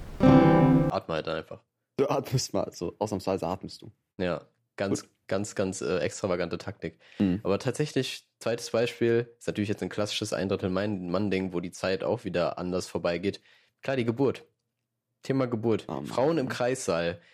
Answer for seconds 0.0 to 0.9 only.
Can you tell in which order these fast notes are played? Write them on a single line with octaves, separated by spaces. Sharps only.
G3 C4 D3 F3 E3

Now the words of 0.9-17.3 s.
atme halt dann einfach. Du atmest mal, so ausnahmsweise atmest du. Ja, ganz, Gut. ganz, ganz äh, extravagante Taktik. Mhm. Aber tatsächlich, zweites Beispiel, ist natürlich jetzt ein klassisches Ein Drittel Mann-Ding, wo die Zeit auch wieder anders vorbeigeht. Klar, die Geburt. Thema Geburt. Oh, Frauen im Kreissaal.